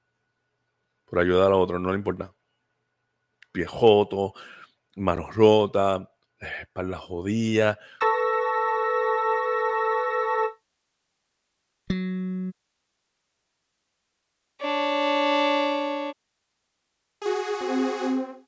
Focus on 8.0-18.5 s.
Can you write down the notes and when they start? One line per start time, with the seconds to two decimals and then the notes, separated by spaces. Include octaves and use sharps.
8.01 A4 B4 A5 C#6 E6 A#6
11.90 F#3
14.61 D4 C#5
17.22 F#4 G#4
17.61 C4